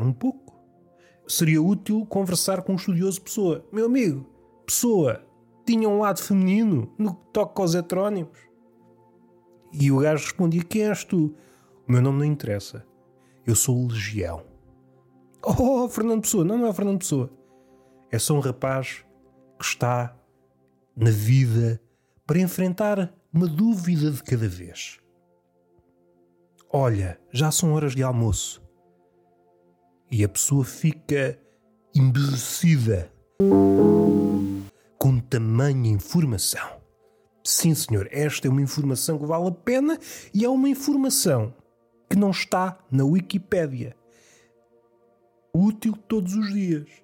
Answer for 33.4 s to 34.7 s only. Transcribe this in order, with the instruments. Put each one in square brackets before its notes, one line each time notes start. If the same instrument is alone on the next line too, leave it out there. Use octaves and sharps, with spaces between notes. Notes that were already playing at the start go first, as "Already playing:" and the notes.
Already playing: [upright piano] G3
G2
E3 G#3 G#4
G2
G2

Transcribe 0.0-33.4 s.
um pouco. Seria útil conversar com um estudioso Pessoa. Meu amigo, Pessoa, tinha um lado feminino no que toca aos heterónimos. E o gajo respondia: Quem és tu? O meu nome não interessa. Eu sou Legião. Oh, Fernando Pessoa. Não, não é Fernando Pessoa. É só um rapaz que está na vida para enfrentar uma dúvida de cada vez. Olha, já são horas de almoço. E a pessoa fica embevecida